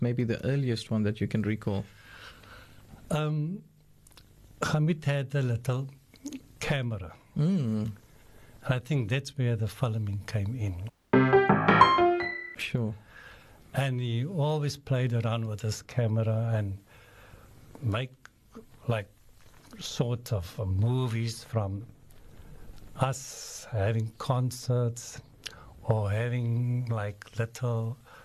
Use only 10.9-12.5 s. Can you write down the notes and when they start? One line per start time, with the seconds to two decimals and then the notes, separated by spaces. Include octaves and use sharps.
11.13 C3
11.33 G4
11.49 G#1
11.68 A1
11.81 C6
11.98 F4
12.20 B6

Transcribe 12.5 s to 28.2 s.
sure. And he always played around with his camera and make like sort of uh, movies from us having concerts or having like little